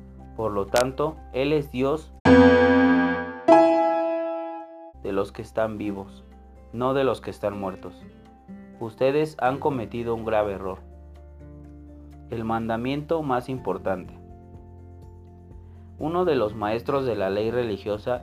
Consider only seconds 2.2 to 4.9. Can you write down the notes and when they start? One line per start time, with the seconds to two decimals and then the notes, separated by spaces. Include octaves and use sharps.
2.25 F2 B3
3.48 E4 G#5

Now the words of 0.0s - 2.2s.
Por lo tanto, Él es Dios